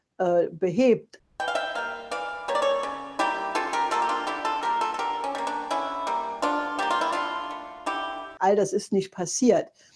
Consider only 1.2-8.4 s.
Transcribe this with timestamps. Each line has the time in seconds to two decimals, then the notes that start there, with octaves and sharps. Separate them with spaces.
1.40 E3 G5
1.48 F5
1.55 E5 G5
1.75 G3 A#3 F5
2.11 E3 D5 F5
2.48 G3 A#3 C#5
2.55 D5
2.62 A4 C#5
2.83 C#3
3.19 G3 A#3 E4 G4
3.55 C#3 F4 A4
3.73 G4 A#4
3.91 G3 A#3 F4 A4
4.02 G4
4.09 D4 F4
4.27 D3 E4 G4
4.45 F4 A4
4.63 G3 A#3 G4 A#4
4.81 F4 A4
4.94 A4
4.99 D3 G4 A#4
5.24 C#4
5.35 G3 A#3
5.47 D4
5.71 D3 C#4 E4
6.07 G3 A#3
6.42 D3 D4 F4
6.79 G3 A#3 G4
6.90 F4
7.01 E4
7.12 D3 D4 F4
7.51 A3
7.86 D3 E4 G4